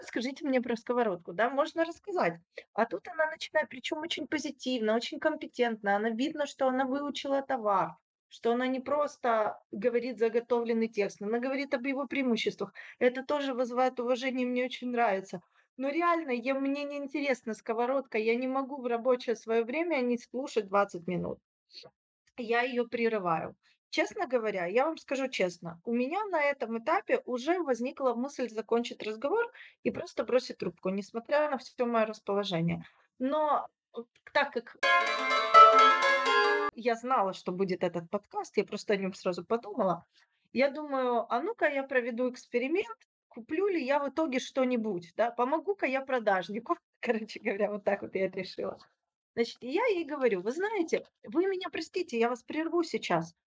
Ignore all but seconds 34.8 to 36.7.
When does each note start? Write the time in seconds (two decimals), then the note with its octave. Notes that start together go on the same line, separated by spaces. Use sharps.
34.83 F4 C#5 D#5
35.01 A3
35.06 D5 E5
35.19 C4
35.30 D5 E5
35.36 A3
35.54 A4 D5 E5
35.72 C4
35.79 C#5 D#5
35.90 F4
36.02 B4 C#5
36.09 C4
36.26 G#4 A#4 C5
36.44 D4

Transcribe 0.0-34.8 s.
скажите мне про сковородку, да, можно рассказать. А тут она начинает, причем очень позитивно, очень компетентно. Она видно, что она выучила товар, что она не просто говорит заготовленный текст, она говорит об его преимуществах. Это тоже вызывает уважение, мне очень нравится. Но реально, я, мне не интересна сковородка, я не могу в рабочее свое время не слушать 20 минут. Я ее прерываю. Честно говоря, я вам скажу честно, у меня на этом этапе уже возникла мысль закончить разговор и просто бросить трубку, несмотря на все мое расположение. Но так как